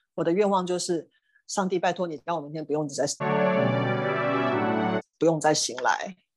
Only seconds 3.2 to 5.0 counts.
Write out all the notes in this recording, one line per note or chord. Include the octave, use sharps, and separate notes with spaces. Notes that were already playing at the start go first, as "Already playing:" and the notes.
Already playing: D3 F#3 A3 D4 C#5 D5
B2 G3 C#4
E5
A2 F#3 A3 D4 F#5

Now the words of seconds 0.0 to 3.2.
我的愿望就是，上帝拜托你，让我明天不用再